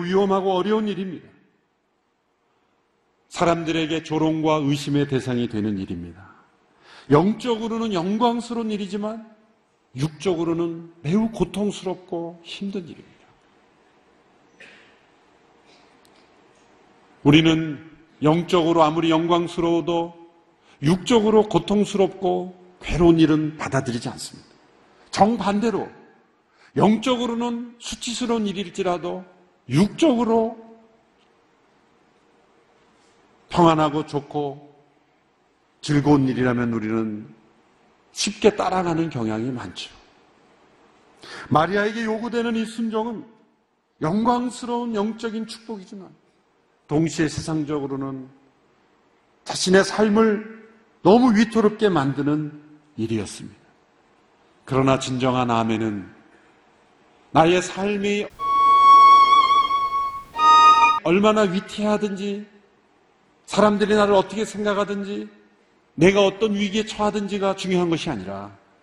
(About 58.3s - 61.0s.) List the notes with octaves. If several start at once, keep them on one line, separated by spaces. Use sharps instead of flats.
C#6
A#5 D#6